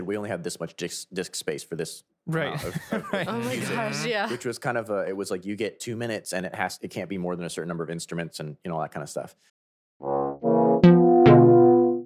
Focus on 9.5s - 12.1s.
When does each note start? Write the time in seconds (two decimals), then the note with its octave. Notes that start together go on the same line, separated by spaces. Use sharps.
10.03 C#2
10.44 C#3 E3 A#3
10.84 F3 B3 F4
11.26 B2 D3 G#3